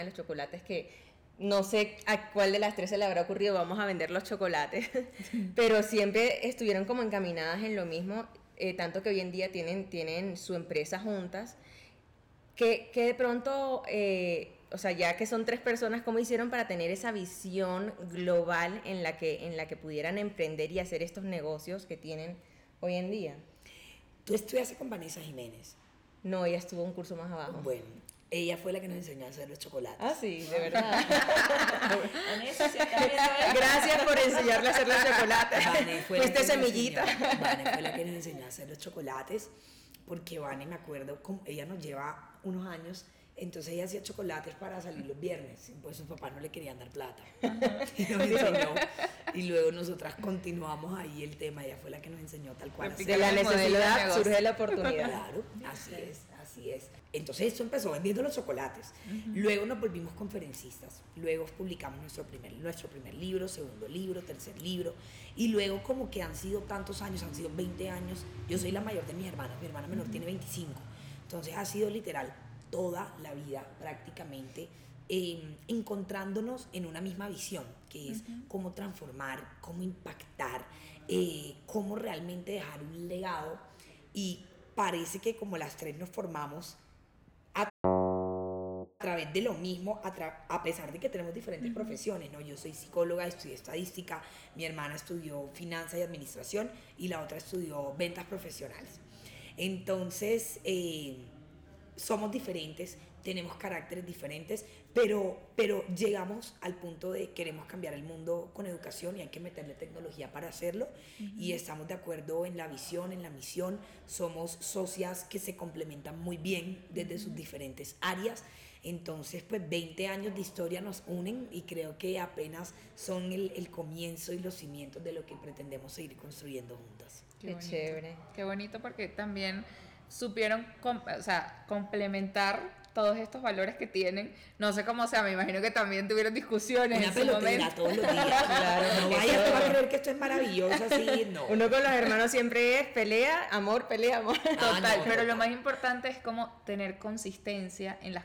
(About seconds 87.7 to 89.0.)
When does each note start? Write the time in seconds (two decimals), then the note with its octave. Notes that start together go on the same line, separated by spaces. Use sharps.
87.84 F#2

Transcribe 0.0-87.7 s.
de los chocolates que no sé a cuál de las tres se le habrá ocurrido, vamos a vender los chocolates, pero siempre estuvieron como encaminadas en lo mismo eh, tanto que hoy en día tienen, tienen su empresa juntas, que, que de pronto, eh, o sea, ya que son tres personas, ¿cómo hicieron para tener esa visión global en la, que, en la que pudieran emprender y hacer estos negocios que tienen hoy en día? Tú estudiaste con Vanessa Jiménez. No, ella estuvo un curso más abajo. Bueno, ella fue la que nos enseñó a hacer los chocolates. Ah, sí, de verdad. Gracias por enseñarle a hacer los chocolates. Vane fue la Fuiste semillita. Vane fue la que nos enseñó a hacer los chocolates, porque Vane, me acuerdo, como ella nos lleva unos años, entonces ella hacía chocolates para salir los viernes, pues sus papás no le querían dar plata. Y nos enseñó. Y luego nosotras continuamos ahí el tema, ella fue la que nos enseñó tal cual. hacer. De la necesidad surge la oportunidad. Claro, así es, así es. Entonces esto empezó vendiendo los chocolates. Luego nos volvimos conferencistas. Luego publicamos nuestro primer, nuestro primer libro, segundo libro, tercer libro. Y luego como que han sido tantos años, han sido 20 años. Yo soy la mayor de mis hermanas, mi hermana menor tiene 25. Entonces ha sido literal toda la vida prácticamente eh, encontrándonos en una misma visión, que es cómo transformar, cómo impactar, eh, cómo realmente dejar un legado. Y parece que como las tres nos formamos a